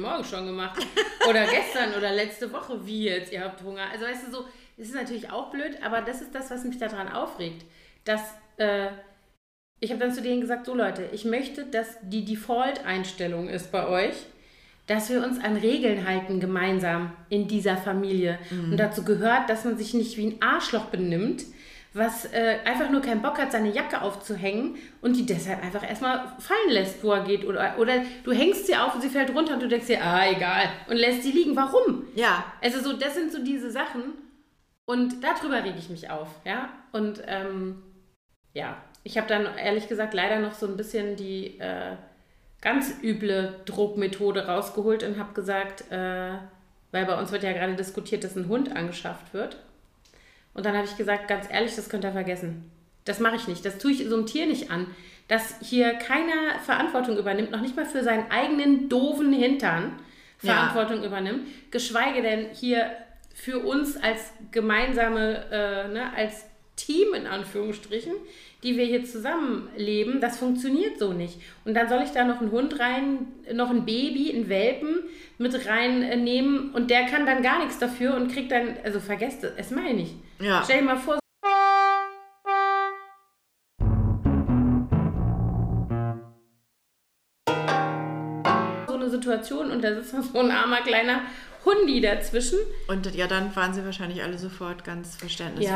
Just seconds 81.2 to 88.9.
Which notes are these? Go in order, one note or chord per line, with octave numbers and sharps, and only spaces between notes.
G4
G4
F#1 A2
D#2 C#3 G#3 C#4
D#1 B2 B3
F2 C#3 E3 A3
D1 A#1
A#2
A#2 D#3 D#4 A#4 B4
G3 C4 C#4
A2 E3 F#3 F4 G4 C#5